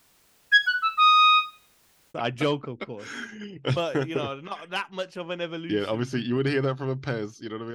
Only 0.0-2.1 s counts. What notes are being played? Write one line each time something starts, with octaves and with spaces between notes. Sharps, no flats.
G#6
F#6
E6
D#6